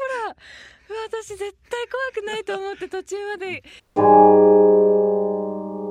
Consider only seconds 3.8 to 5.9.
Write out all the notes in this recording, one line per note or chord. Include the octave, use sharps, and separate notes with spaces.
G#2 G3 D#4 G#5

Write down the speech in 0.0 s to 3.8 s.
ほら。私絶対怖くないと思って途中まで